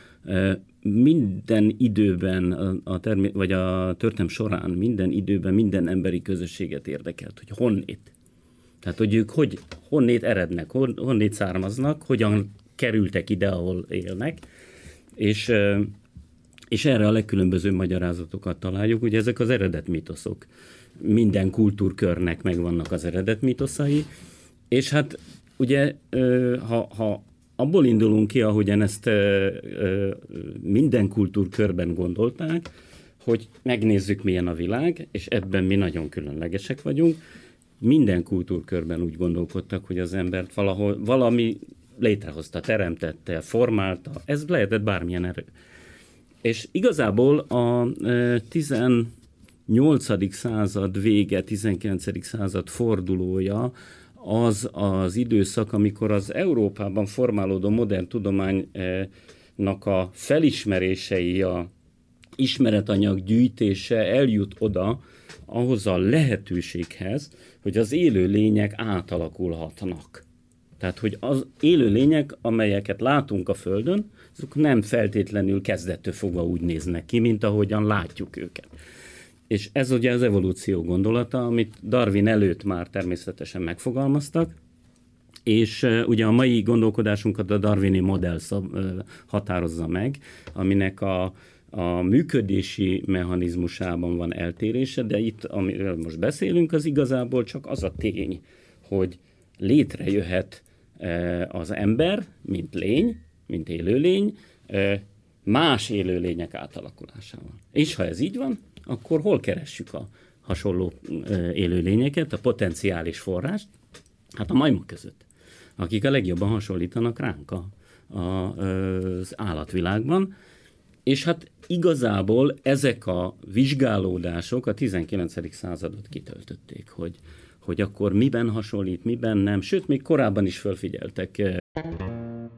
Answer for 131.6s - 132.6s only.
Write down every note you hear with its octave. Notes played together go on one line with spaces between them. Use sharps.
D#3
E3
E2
F#2
A#2